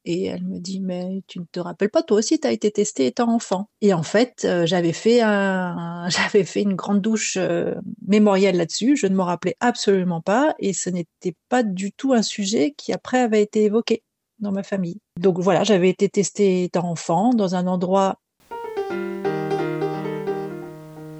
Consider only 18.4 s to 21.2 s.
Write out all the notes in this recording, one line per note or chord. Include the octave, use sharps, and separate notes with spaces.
A#4
A4
G4
G3 F4
D#3 G4
G4
D#3 F4
G4
G3
A4
D#3 G4
F4
D#3
D#3